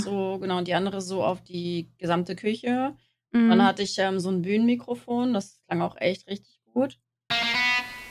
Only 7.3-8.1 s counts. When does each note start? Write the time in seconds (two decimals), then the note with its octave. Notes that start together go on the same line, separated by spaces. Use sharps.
7.32 A#3
7.43 A#3
7.55 B3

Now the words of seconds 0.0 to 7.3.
so, genau, und die andere so auf die gesamte Küche. Mhm. Dann hatte ich ähm, so ein Bühnenmikrofon, das klang auch echt richtig gut.